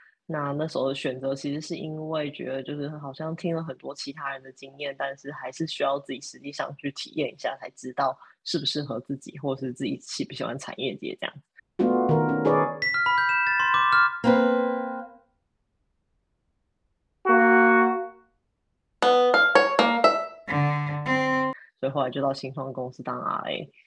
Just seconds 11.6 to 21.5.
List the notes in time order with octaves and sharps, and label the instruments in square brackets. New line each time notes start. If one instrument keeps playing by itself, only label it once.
[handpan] A3 B3 D4 F4 F#4
D#3 A#4
C#4
D#4 G#4 B4 C#5 D5
[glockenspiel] B6
F6
B5
G6
E7
A6
C6
D6
F6
[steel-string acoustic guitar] A#3 C4 B4
[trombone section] A#3 F#4
[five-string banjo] B3
F5
C#5
A#3
E5
[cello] D3
C4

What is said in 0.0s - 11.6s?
那那时候的选择其实是因为觉得，就是好像听了很多其他人的经验，但是还是需要自己实际上去体验一下，才知道适不适合自己，或是自己喜不喜欢产业界这样。